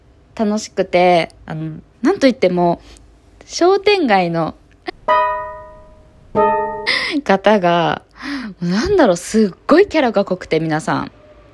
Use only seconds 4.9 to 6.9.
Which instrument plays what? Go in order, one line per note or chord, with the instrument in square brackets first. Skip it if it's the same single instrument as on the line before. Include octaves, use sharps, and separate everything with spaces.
[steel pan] D#5 B5
G#3 A4 D#5